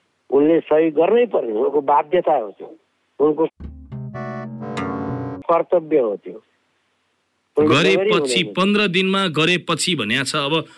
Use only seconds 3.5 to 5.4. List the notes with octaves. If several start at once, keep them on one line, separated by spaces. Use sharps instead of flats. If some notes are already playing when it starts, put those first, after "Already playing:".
D2 C4
C3 G#3
C3 A3 F#4 D5 E5
G2 D3
F#2
B2